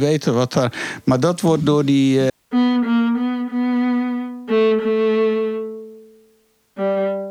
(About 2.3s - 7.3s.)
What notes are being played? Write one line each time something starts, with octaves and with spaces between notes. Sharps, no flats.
B3
A#3
B3
B3
A3
A3
G3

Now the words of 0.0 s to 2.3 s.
weten wat daar... Maar dat wordt door die,